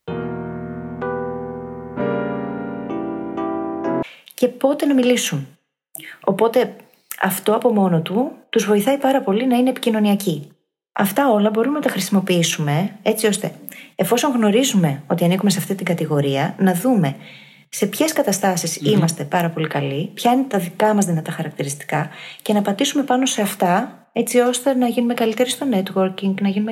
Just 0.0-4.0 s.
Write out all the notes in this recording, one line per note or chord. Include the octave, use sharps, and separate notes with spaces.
E2 B2 A#3 F#4 A#4
G4 B4
C#3 G3 A#3 D4 A#4
E4 G4
E4 G4
C#3 F#3 B3 C#4 E4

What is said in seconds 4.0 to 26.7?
και πότε να μιλήσουν. Οπότε αυτό από μόνο του τους βοηθάει πάρα πολύ να είναι επικοινωνιακοί. Αυτά όλα μπορούμε να τα χρησιμοποιήσουμε έτσι ώστε εφόσον γνωρίζουμε ότι ανήκουμε σε αυτή την κατηγορία, να δούμε σε ποιες είμαστε πάρα πολύ καλοί, ποια είναι τα δικά μας δυνατά χαρακτηριστικά και να πατήσουμε πάνω σε αυτά έτσι ώστε να γίνουμε καλύτεροι στο networking, να γίνουμε